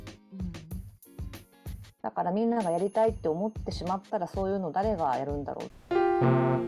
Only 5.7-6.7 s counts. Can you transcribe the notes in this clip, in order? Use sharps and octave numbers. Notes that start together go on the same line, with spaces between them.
F4 G4
C3 F3 A#3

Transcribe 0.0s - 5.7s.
うん。だからみんながやりたいって思ってしまったらそういうの誰がやるんだろう？